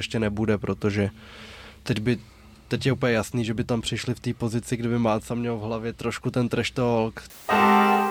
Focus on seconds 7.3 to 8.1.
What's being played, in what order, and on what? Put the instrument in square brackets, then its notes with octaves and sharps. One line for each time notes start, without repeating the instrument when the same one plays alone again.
[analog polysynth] G#3 F#5 [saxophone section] C4 A4 A#4 [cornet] G4 [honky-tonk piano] D#5 A5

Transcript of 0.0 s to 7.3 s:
ještě nebude, protože teď by teď je úplně jasný, že by tam přišli v té pozici, kdyby Máca měl v hlavě trošku ten trash talk,